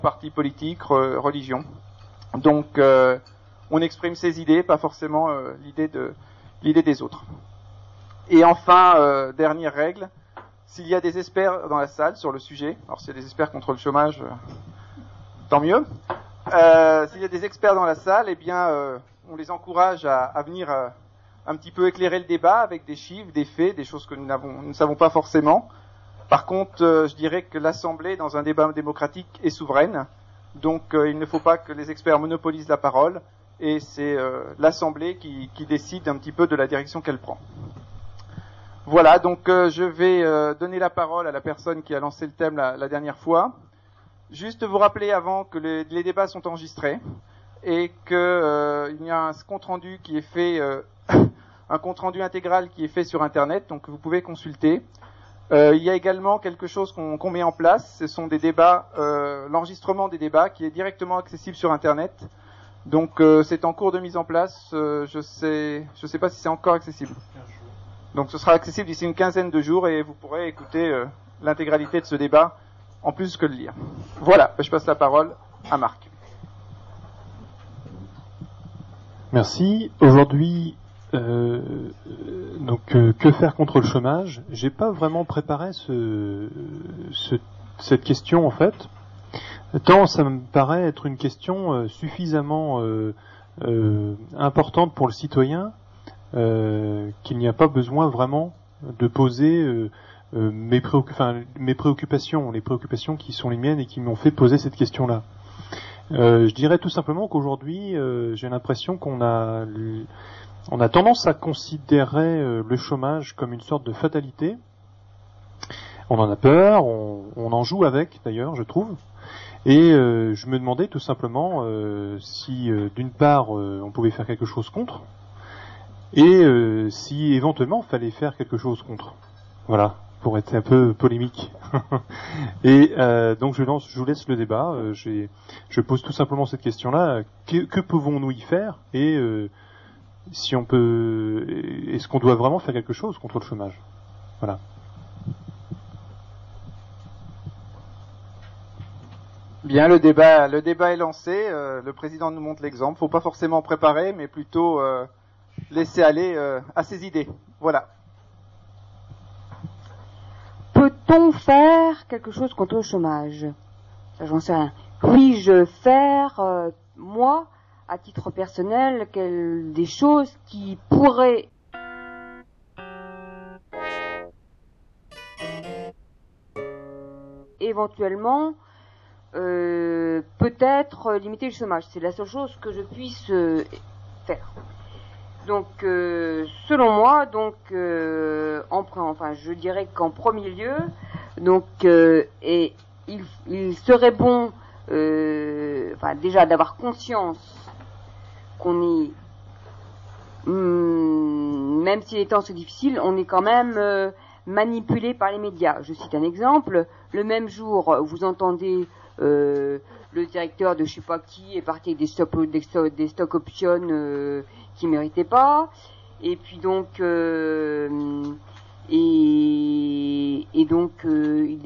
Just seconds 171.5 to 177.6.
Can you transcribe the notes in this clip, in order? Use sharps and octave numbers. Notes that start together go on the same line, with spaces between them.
B3 F4 F5
F#3 G4
F2 D#4 G#4
B4 D5
G#2 E3 G4 D#5 B5 C#6
F#2 F3 F4
C#3 G#4 C#5 D5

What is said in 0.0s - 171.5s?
parti politique, religion. Donc, on exprime ses idées, pas forcément l'idée de l'idée des autres. Et enfin, euh, dernière règle, s'il y a des experts dans la salle sur le sujet, alors s'il y a des experts contre le chômage, euh, tant mieux. Euh, s'il y a des experts dans la salle, eh bien, on les encourage à, à venir un petit peu éclairer le débat avec des chiffres, des faits, des choses que nous, nous ne savons pas forcément. Par contre, je dirais que l'Assemblée, dans un débat démocratique, est souveraine. Donc, il ne faut pas que les experts monopolisent la parole. Et c'est l'Assemblée qui, décide un petit peu de la direction qu'elle prend. Voilà, donc euh, je vais euh, donner la parole à la personne qui a lancé le thème la, dernière fois. Juste vous rappeler avant que les, débats sont enregistrés et qu'il euh, y a un compte rendu qui est fait, un compte rendu intégral qui est fait sur Internet, donc vous pouvez consulter. Il y a également quelque chose qu'on met en place, ce sont des débats, l'enregistrement des débats qui est directement accessible sur Internet. Donc c'est en cours de mise en place. je sais, je sais pas si c'est encore accessible. Donc ce sera accessible d'ici une quinzaine de jours et vous pourrez écouter euh, l'intégralité de ce débat en plus que le lire. Voilà, je passe la parole à Marc. Merci. Aujourd'hui, euh, donc euh, que faire contre le chômage? J'ai pas vraiment préparé ce, cette question en fait. Tant ça me paraît être une question suffisamment importante pour le citoyen euh, qu'il n'y a pas besoin vraiment de poser euh, euh, mes, préoccupations, les préoccupations qui sont les miennes et qui m'ont fait poser cette question-là. je dirais tout simplement qu'aujourd'hui, j'ai l'impression qu'on a, on a tendance à considérer le chômage comme une sorte de fatalité. On en a peur, on, en joue avec d'ailleurs, je trouve. Et je me demandais tout simplement si, d'une part, on pouvait faire quelque chose contre, et euh, si éventuellement fallait faire quelque chose contre. Voilà, pour être un peu polémique. et euh, donc je lance, je vous laisse le débat. Euh, je pose tout simplement cette question-là que, pouvons-nous y faire? Si on peut, est-ce qu'on doit vraiment faire quelque chose contre le chômage? Voilà. Bien, le débat, le débat est lancé. le président nous montre l'exemple. Faut pas forcément préparer, mais plutôt laisser aller euh, à ses idées. Voilà. Peut-on faire quelque chose contre le chômage? J'en sais rien. Puis-je faire, euh, moi, à titre personnel, des choses qui pourraient